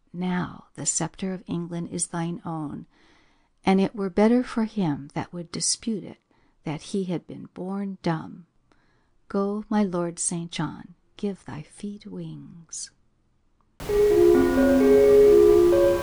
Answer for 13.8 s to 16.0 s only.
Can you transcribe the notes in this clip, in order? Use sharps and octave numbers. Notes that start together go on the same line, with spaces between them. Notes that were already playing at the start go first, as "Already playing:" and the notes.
G#4
F4
C4
C#5
G#4
G#4
F4
F4
C#5